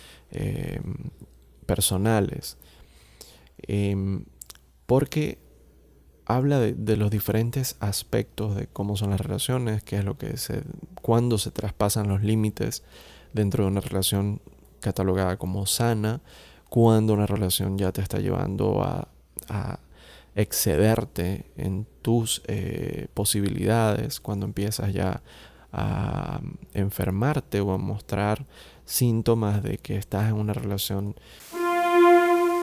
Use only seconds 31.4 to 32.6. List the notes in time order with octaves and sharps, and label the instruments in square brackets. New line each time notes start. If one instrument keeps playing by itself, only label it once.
[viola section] F4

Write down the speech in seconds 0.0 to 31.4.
eh, personales. Em, porque habla de, los diferentes aspectos de cómo son las relaciones, qué es lo que se, cuándo se traspasan los límites dentro de una relación catalogada como sana, cuando una relación ya te está llevando a, excederte en tus eh, posibilidades, cuando empiezas ya a enfermarte o a mostrar síntomas de que estás en una relación